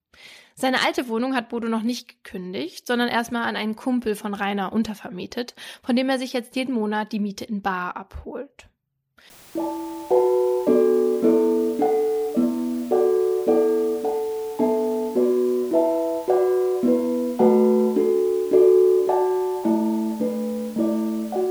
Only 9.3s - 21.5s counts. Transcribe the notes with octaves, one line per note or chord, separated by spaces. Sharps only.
E4 D5 A5
F#4 B4 F#5 A5
B3 D4 F#4 A4 D5
B3 E4 A4 D5
D4 A4 F#5
B3 E4 D5
F#4 A4 D5 F#5
B3 E4 A4 D5 F#5
D4 A4 F#5 A5
B3 D4 A4 E5 A5
B3 F#4 B4 D5
E4 B4 E5 A5
F#4 B4 D5 F#5
B3 E4 B4
A3 F#4 B4 F#5 A5
D4 F#4 A4
D4 F#4 A4 D5
F#4 D5 F#5 A5
A3 E4 D5 A5
A3 D4 B4
A3 E4 D5
F#4 D5 F#5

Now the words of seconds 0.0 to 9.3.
Seine alte Wohnung hat Bodo noch nicht gekündigt, sondern erstmal an einen Kumpel von Rainer untervermietet, von dem er sich jetzt jeden Monat die Miete in Bar abholt.